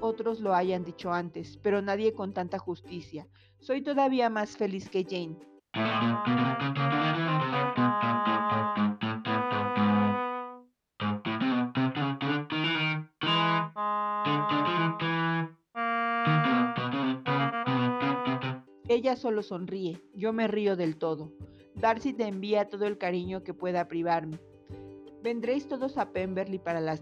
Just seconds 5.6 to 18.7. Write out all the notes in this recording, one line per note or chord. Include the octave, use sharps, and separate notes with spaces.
A2 A3
A#2
A2 G#3
A#2
G#3
B2 A#3
B2
C3
C#3
C#3 A#3
D3
D#3
E3
D#3 C4
C3
C#3 B3
B2 G#3
A#2
A2
A2
G#2
A2
A2 B3
G#2
G#2
G#2
A2
C3
B2
C3
D3
C#3
C#3
D3
D#3
E3
D#3
D#3
E3 G#3
G#3
D3
D3
F3
E3
E3
A#3
D#3
C3
B2
B2
C#3
C3
C#3 B3
A#3
A#3
C3 B3
B2
C#3
C3
C3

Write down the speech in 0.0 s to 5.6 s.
otros lo hayan dicho antes, pero nadie con tanta justicia. Soy todavía más feliz que Jane.